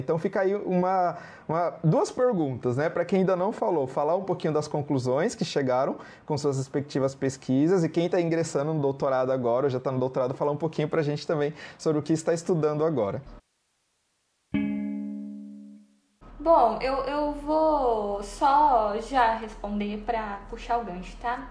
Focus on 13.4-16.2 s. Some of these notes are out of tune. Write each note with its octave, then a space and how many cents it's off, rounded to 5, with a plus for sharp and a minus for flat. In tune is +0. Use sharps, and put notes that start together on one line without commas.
G#3 +0 C#4 +25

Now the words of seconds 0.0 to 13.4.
Então fica aí uma, uma duas perguntas, né? Para quem ainda não falou, falar um pouquinho das conclusões que chegaram com suas respectivas pesquisas e quem está ingressando no doutorado agora, ou já está no doutorado, falar um pouquinho para a gente também sobre o que está estudando agora.